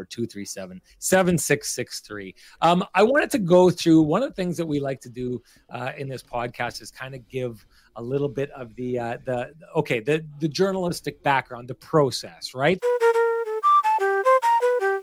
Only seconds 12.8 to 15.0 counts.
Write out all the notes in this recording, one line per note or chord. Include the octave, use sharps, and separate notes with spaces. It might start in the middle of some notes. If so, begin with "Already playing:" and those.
B4
A#4
A#4
A4
D6
A5
G4
C5
A#5
B4
G4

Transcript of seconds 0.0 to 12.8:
237 7663. Um, I wanted to go through one of the things that we like to do uh, in this podcast is kind kind of give a little bit of the uh, the okay the the journalistic background, the process, right?